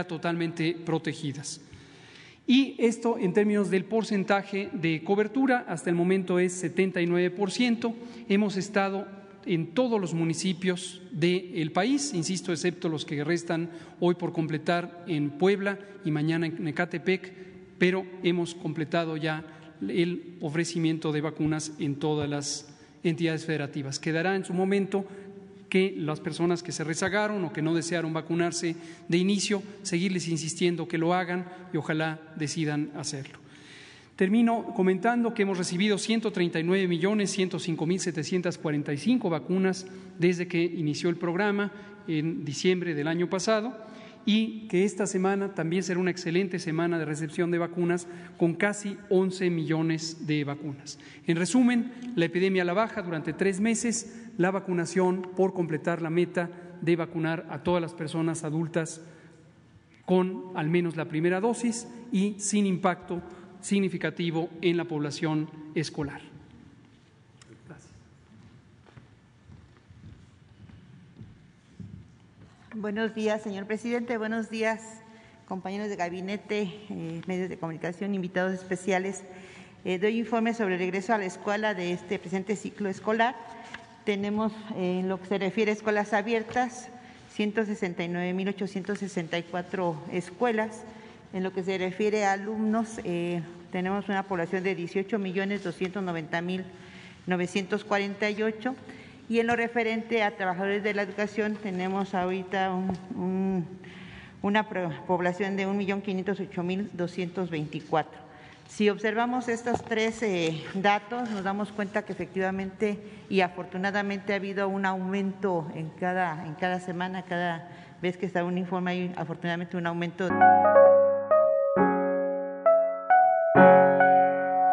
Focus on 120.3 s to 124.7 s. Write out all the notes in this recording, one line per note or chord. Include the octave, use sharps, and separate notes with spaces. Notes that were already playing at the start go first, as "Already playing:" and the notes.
Already playing: G#2 F#3 C#4 F#4 G#5
F#5
D#5
C#5
C#5
D#5
F#3 C#4 G#4
E5
F#5
C#3 F#3 C#4 F#5
F#5